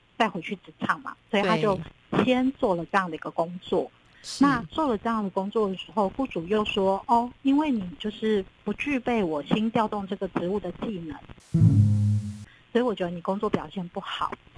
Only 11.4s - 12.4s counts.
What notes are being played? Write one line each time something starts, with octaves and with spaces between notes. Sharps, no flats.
E3
A2
C#3
G#2